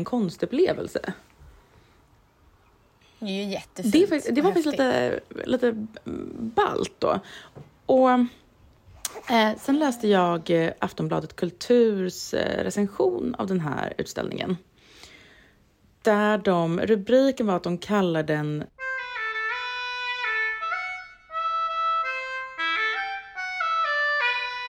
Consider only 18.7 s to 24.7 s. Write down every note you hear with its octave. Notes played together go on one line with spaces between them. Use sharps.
C5
B4
A4
A4
B4
A4
E5
F#5
E5
E5
C5
E4
A4
G5
F#5
E5
D5
B4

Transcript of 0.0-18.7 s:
en konstupplevelse. Det är ju jättefint. Det, det var faktiskt lite, lite ballt då. Och eh, sen läste jag eh, Aftonbladet Kulturs eh, recension av den här utställningen. Där de, rubriken var att de kallar den